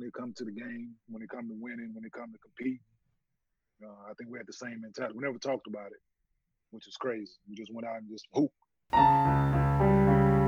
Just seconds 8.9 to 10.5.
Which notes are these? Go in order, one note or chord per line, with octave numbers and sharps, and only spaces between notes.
A#5
C#3 A5
C#2
C#2
G3
C#3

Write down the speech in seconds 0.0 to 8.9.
it comes to the game, when it comes to winning, when it comes to compete. Uh, I think we had the same mentality. We never talked about it, which is crazy. We just went out and just hoop.